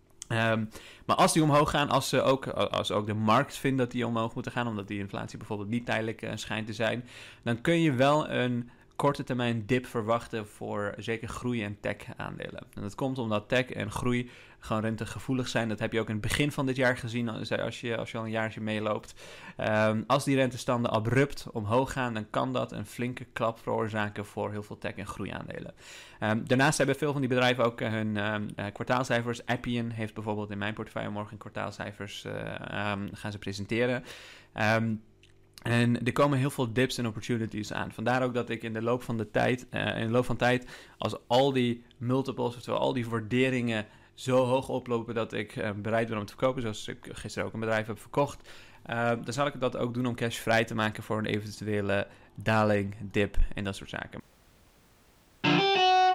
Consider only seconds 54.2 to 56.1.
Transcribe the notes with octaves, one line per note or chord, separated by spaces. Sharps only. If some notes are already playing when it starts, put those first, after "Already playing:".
D3 F3
G4
F#4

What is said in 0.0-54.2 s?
Um, maar als die omhoog gaan, als, ze ook, als ook de markt vindt dat die omhoog moeten gaan, omdat die inflatie bijvoorbeeld niet tijdelijk uh, schijnt te zijn, dan kun je wel een korte termijn dip verwachten voor zeker groei- en tech-aandelen. En dat komt omdat tech en groei gewoon rentegevoelig zijn. Dat heb je ook in het begin van dit jaar gezien, als je, als je al een jaartje meeloopt. Um, als die rentestanden abrupt omhoog gaan, dan kan dat een flinke klap veroorzaken voor heel veel tech- en groeiaandelen. Um, daarnaast hebben veel van die bedrijven ook hun um, uh, kwartaalcijfers. Appian heeft bijvoorbeeld in mijn portefeuille morgen kwartaalcijfers gaan ze presenteren. En er komen heel veel dips en opportunities aan. Vandaar ook dat ik in de loop van de tijd, uh, in de loop van tijd, als al die multiples, oftewel al die waarderingen zo hoog oplopen dat ik uh, bereid ben om te verkopen, zoals ik gisteren ook een bedrijf heb verkocht, uh, dan zal ik dat ook doen om cash vrij te maken voor een eventuele daling, dip en dat soort zaken.